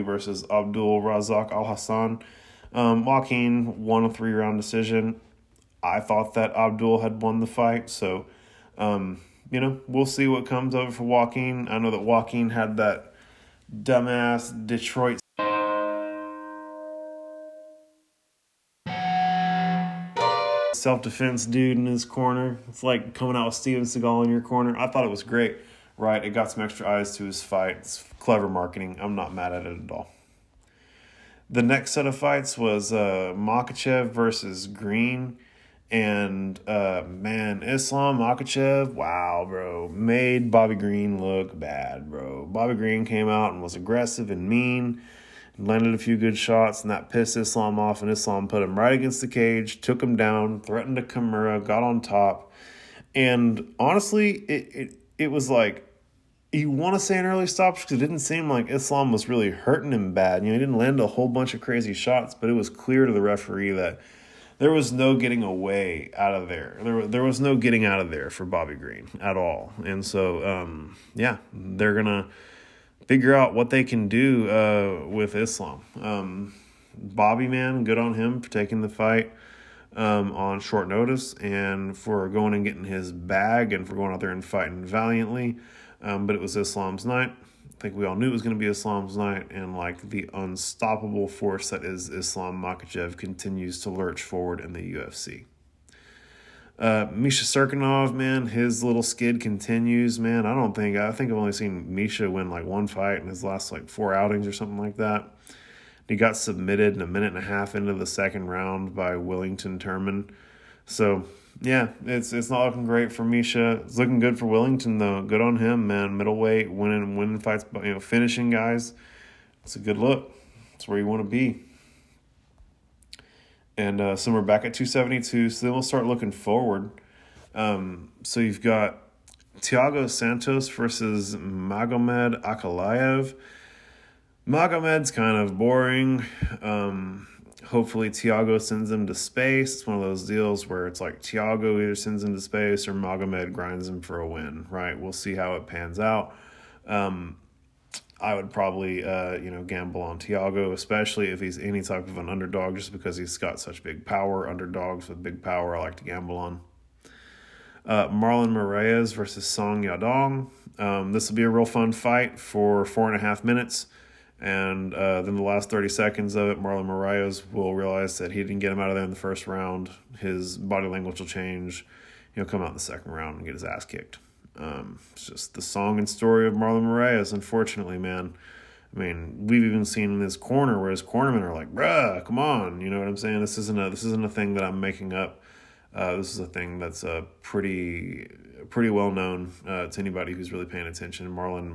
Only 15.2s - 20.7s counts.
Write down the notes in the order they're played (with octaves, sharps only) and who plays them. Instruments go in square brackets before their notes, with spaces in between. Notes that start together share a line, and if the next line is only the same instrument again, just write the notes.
[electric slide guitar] D#4 C5
[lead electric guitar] F3 F#5
[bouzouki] G#4 D5 [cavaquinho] A#4 F5 C6 [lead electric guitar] B4